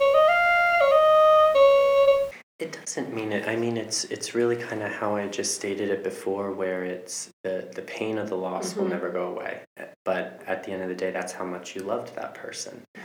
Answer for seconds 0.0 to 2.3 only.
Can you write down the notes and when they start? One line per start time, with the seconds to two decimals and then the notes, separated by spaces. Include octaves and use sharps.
0.01 C#5
0.14 D#5
0.28 F5
0.81 C#5
0.92 D#5
1.55 C#5
2.08 C#5